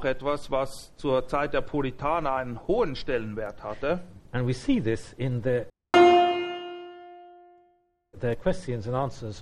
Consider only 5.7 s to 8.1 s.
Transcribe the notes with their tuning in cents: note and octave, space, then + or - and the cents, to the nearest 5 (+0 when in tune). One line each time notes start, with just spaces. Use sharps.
F4 +15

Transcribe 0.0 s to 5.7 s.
etwas, was zur Zeit der Puritaner einen hohen Stellenwert hatte. And we see this in their,